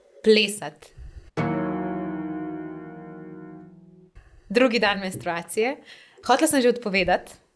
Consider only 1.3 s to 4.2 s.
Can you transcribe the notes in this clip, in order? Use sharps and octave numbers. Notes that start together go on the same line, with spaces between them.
D#2 D#3 E3 F#3 C#5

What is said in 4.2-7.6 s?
drugi dan menstruacije. Hotela sem že odpovedati,